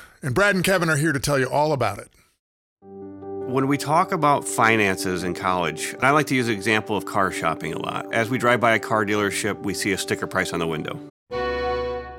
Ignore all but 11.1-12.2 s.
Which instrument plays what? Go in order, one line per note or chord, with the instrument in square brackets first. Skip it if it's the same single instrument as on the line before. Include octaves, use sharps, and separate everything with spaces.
[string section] C#2 B2 F#4 [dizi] B4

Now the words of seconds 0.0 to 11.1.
and Brad and Kevin are here to tell you all about it. When we talk about finances in college, I like to use the example of car shopping a lot. As we drive by a car dealership, we see a sticker price on the window.